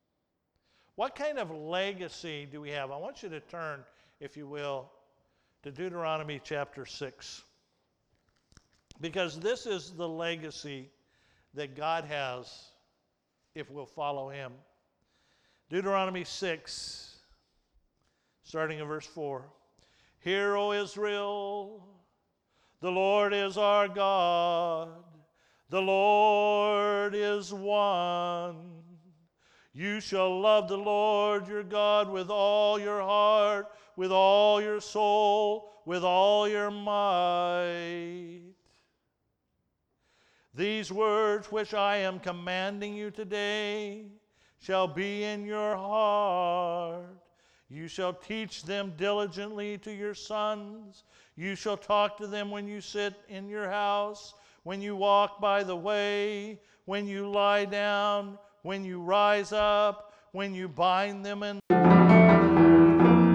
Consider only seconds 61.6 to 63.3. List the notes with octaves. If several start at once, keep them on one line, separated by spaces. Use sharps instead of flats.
D3 F3
F2
G3
F2
F2 A3
E2 G3
E3
E2 E3
E3
E3
F2
A#3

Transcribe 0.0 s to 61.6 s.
What kind of legacy do we have? I want you to turn, if you will, to Deuteronomy chapter 6. Because this is the legacy that God has if we'll follow Him. Deuteronomy 6, starting in verse 4. Hear, O Israel, the Lord is our God, the Lord is one. You shall love the Lord your God with all your heart, with all your soul, with all your might. These words which I am commanding you today shall be in your heart. You shall teach them diligently to your sons. You shall talk to them when you sit in your house, when you walk by the way, when you lie down, when you rise up, when you bind them in